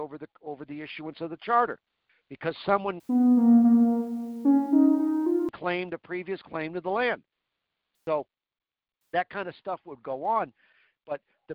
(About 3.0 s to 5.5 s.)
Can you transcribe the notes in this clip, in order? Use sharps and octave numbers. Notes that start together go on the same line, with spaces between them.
B3
A#3
A#3
C#4
D#4
D#4
F4